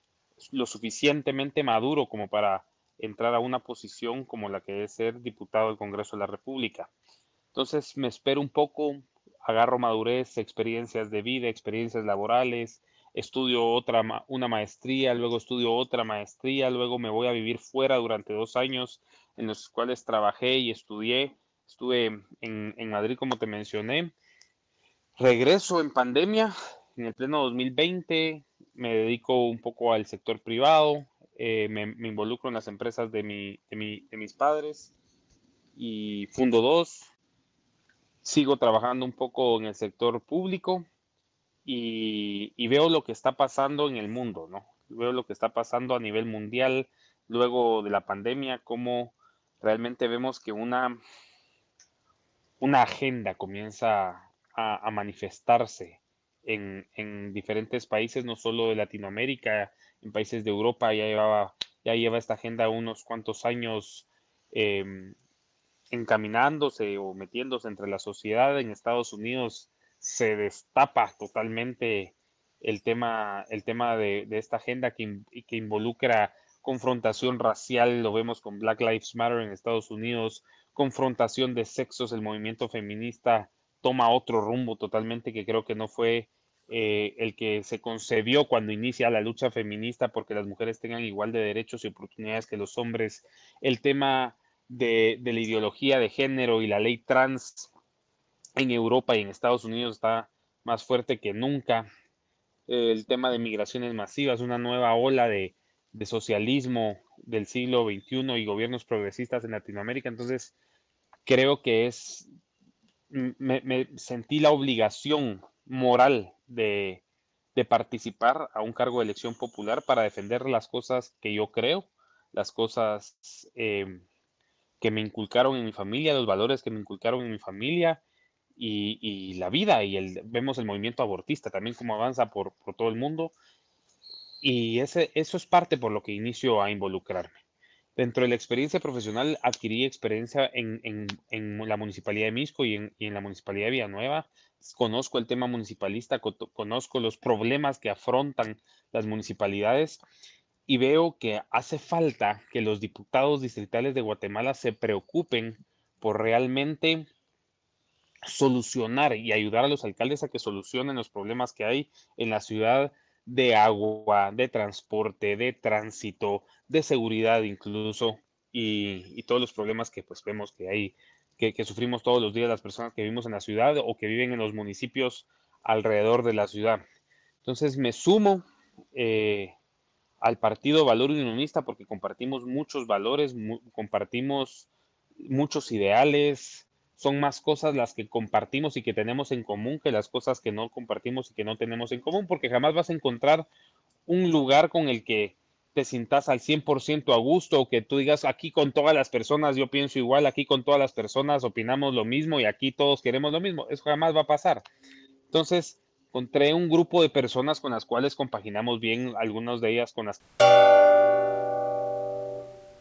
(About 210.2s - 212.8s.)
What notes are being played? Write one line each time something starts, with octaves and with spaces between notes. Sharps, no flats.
B2 D4 G4 F5